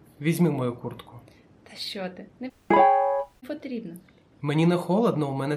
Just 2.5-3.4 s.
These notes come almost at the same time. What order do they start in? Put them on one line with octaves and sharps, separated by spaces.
G#4 B5 C#5 G5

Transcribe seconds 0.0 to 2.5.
візьми мою куртку. Та що ти, не